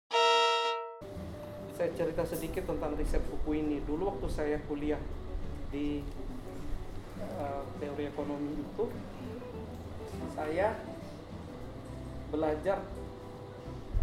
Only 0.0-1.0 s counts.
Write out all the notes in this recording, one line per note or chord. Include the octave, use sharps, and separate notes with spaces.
A#4 E5